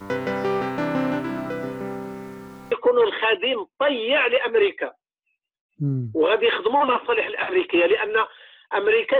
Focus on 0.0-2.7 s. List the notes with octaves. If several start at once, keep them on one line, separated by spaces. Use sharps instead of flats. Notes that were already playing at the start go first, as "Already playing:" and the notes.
Already playing: G2
C3 B4
G3 B4
C3 G4
C3 G4
E3 D4
C3 C4
C3 D4
E4
G3
E4
C3 B4
C3
G3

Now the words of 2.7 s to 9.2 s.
يكونوا الخادم طيع لأمريكا. وغادي يخدموا المصالح الأمريكية لأن أمريكا